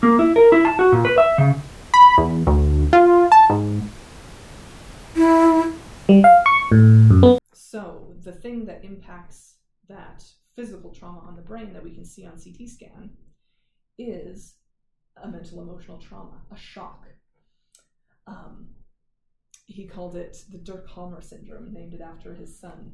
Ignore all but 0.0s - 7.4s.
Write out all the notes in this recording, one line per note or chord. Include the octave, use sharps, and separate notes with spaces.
A#3
E4
A#4
E4
A5
F#4
A#2
B4
E5
C#3
B5
E2
D2
F4
A5
G#2
E4
G3
F5
C#6
A2
F#2
B3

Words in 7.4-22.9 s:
So the thing that impacts that physical trauma on the brain that we can see on CT scan is a mental emotional trauma, a shock. Um, he called it the Dirk Hamer syndrome, named it after his son.